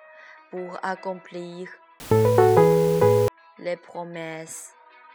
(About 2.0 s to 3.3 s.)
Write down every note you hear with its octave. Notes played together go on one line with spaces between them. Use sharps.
A2 A4
B4
F#4 A4
E3 G#4 B4
A2 G#4 B4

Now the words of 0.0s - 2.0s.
pour accomplir